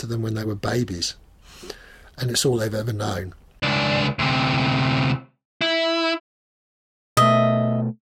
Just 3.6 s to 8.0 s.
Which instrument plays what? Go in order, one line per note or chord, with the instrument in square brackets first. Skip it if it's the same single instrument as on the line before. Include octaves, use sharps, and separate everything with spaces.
[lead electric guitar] C#2 D4
D2 C3
E4
[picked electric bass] B2 A3 [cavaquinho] D#5 E5